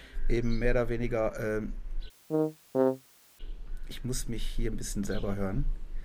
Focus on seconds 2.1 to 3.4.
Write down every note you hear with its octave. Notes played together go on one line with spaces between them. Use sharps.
D#3
C3